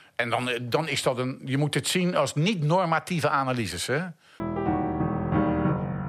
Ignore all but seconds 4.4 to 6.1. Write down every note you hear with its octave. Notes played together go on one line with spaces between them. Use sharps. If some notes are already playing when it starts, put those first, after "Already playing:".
Already playing: E1 E4
G4
D#2 D#3 G3 F#4
E1
D#2 D#3 G3
F#1